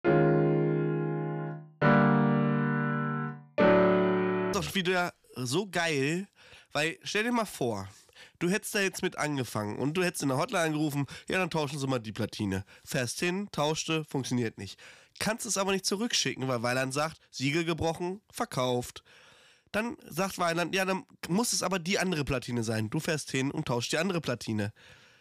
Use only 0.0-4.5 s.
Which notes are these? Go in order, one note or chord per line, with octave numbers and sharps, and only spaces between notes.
D#3 G#3 C#4 F4
D3 G3 A#3
A2 F#3 A3 D4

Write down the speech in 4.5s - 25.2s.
Dinger. doch wieder so geil, weil stell dir mal vor, du hättest da jetzt mit angefangen und du hättest in der Hotline angerufen, ja, dann tauschen sie mal die Platine. Fährst hin, tauschte, funktioniert nicht. Kannst es aber nicht zurückschicken, weil Weiland sagt, Siegel gebrochen, verkauft. Dann sagt Weiland, ja, dann muss es aber die andere Platine sein. Du fährst hin und tauschst die andere Platine.